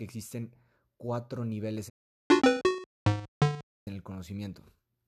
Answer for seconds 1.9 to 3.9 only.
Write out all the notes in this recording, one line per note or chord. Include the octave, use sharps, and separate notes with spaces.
D4 F4 F#4
C4 B4
F#4
G#2
D3